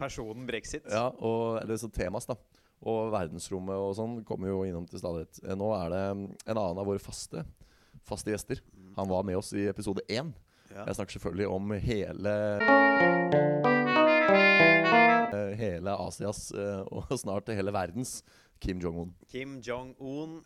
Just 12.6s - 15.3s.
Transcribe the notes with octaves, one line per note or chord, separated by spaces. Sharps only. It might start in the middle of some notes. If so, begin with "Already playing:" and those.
Already playing: A3 A#4
C#4
F3
D3
B3 G4
F#4
D#4
F4
E4
G3 F4
E3
F#4
A#3 F4
E4